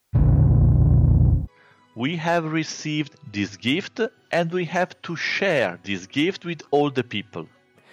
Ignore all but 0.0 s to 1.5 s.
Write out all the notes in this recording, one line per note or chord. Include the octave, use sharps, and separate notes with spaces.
E1 A#1 D3